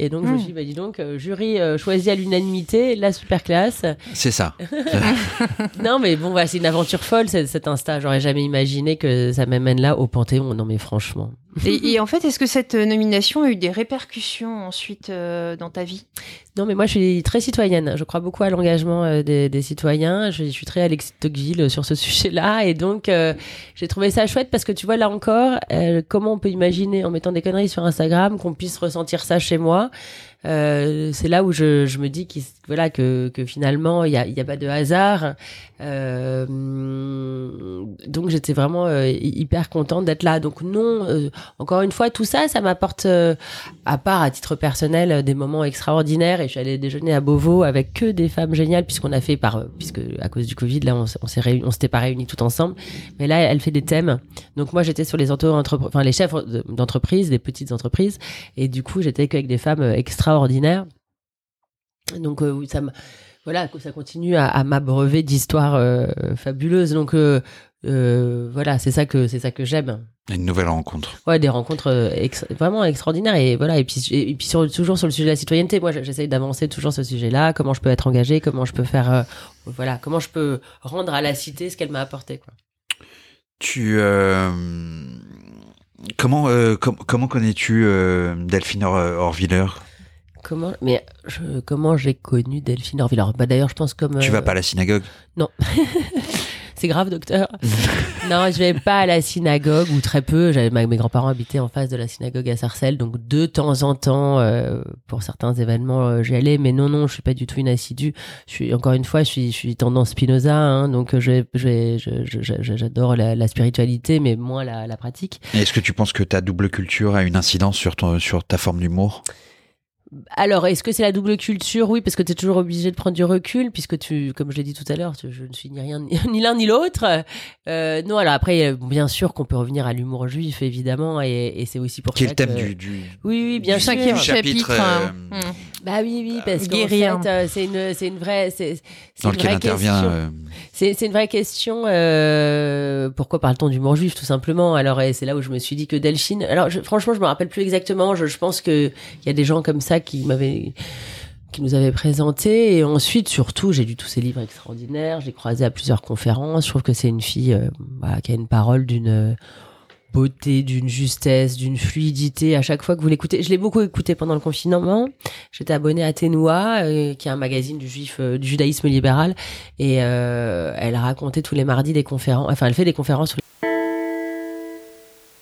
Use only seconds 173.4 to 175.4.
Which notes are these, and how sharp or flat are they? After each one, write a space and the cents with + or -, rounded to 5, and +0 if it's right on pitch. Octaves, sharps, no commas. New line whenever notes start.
E4 +0 A4 +20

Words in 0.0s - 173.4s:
Et donc je me Mm. suis dit, bah, dis donc, euh, jury euh, choisi à l'unanimité, la super classe. C'est ça. non mais bon, voilà, c'est une aventure folle cet, cet Insta. J'aurais jamais imaginé que ça m'amène là au Panthéon. Non mais franchement. Et, et en fait, est-ce que cette nomination a eu des répercussions ensuite euh, dans ta vie? Non, mais moi, je suis très citoyenne. Je crois beaucoup à l'engagement euh, des, des citoyens. Je, suis très Alexis Tocqueville euh, sur ce sujet-là. Et donc, euh, j'ai trouvé ça chouette parce que tu vois, là encore, euh, comment on peut imaginer, en mettant des conneries sur Instagram, qu'on puisse ressentir ça chez moi? Euh, c'est là où je, me dis qu'il, voilà que, finalement il y a, pas de hasard. Euh, donc j'étais vraiment euh, hyper contente d'être là. Donc non encore une fois tout ça ça m'apporte à part à titre personnel des moments extraordinaires. Et je suis allée déjeuner à Beauvau avec que des femmes géniales puisqu'on a fait par puisque à cause du Covid là on, on s'est on s'était pas réunis tout ensemble. Mais là elle fait des thèmes. Donc moi j'étais sur les chefs de- d'entreprise des petites entreprises. Et du coup j'étais qu'avec des femmes euh, extraordinaires donc euh, ça voilà ça continue à, à m'abreuver d'histoires euh, fabuleuses. Donc euh, voilà c'est ça que c'est ça que j'aime. Une nouvelle rencontre. ouais des rencontres ex- vraiment extraordinaires. Et voilà et puis et, puis sur, toujours sur le sujet de la citoyenneté. Moi j'essaye d'avancer toujours ce sujet là comment je peux être engagé comment je peux faire voilà comment je peux rendre à la cité ce qu'elle m'a apporté quoi. Tu comment com- comment connais-tu Delphine Or- Orviller? Comment mais je, comment j'ai connu Delphine Orville? Bah d'ailleurs je pense comme Tu euh, vas pas à la synagogue? C'est grave docteur. Non je vais pas à la synagogue ou très peu. J'avais mes grands-parents habitaient en face de la synagogue à Sarcelles. Donc de temps en temps euh, pour certains événements euh, j'y allais. Mais non non je suis pas du tout une assidue. Je suis encore une fois je suis je suis tendance Spinoza hein, donc euh, je j'adore la, la spiritualité mais moins la, la pratique. Est-ce que tu penses que ta double culture a une incidence sur ton sur ta forme d'humour? Alors, est-ce que c'est la double culture? Oui, parce que tu es toujours obligé de prendre du recul, puisque tu, comme je l'ai dit tout à l'heure, je ne suis ni rien, ni, l'un ni l'autre. Euh, non, alors après, euh, bien sûr qu'on peut revenir à l'humour juif, évidemment, et, et c'est aussi pour Qui est ça le thème que- du, du Oui, oui, bien du sûr. Cinquième du chapitre. chapitre, hein. euh, Hmm. Bah oui, oui, parce qu'en fait, euh, c'est une, c'est une vraie, c'est, c'est une vraie question. euh, C'est, c'est une vraie question. Euh, pourquoi parle-t-on d'humour juif, tout simplement? Alors, et c'est là où je me suis dit que Delphine. Alors, je, franchement, je me rappelle plus exactement. Je, je pense que il y a des gens comme ça qui m'avaient qui nous avaient présenté et ensuite surtout j'ai lu tous ces livres extraordinaires j'ai croisé à plusieurs conférences je trouve que c'est une fille euh, voilà, qui a une parole d'une beauté d'une justesse d'une fluidité à chaque fois que vous l'écoutez. Je l'ai beaucoup écouté pendant le confinement. J'étais abonnée à Tenua euh, qui est un magazine du juif euh, du judaïsme libéral. Et euh, elle racontait tous les mardis des conférences enfin elle fait des conférences tous